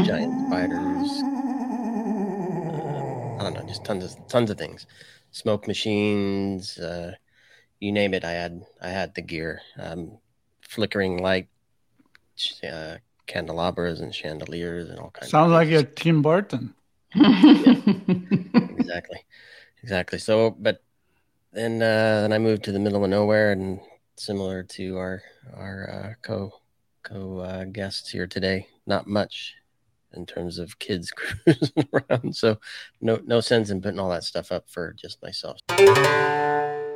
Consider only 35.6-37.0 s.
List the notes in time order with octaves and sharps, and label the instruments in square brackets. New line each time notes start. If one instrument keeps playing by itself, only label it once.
[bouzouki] F3
G3
A2
C#3
D3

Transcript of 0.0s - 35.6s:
giant spiders. Uh, I don't know, just tons of tons of things, smoke machines, uh, you name it. I had I had the gear, um, flickering light, uh, candelabras and chandeliers and all kinds. sounds of like things. you're tim burton exactly, exactly. So, but then uh, then I moved to the middle of nowhere, and similar to our our uh, co co uh, guests here today, not much in terms of kids cruising around. So, no no sense in putting all that stuff up for just myself.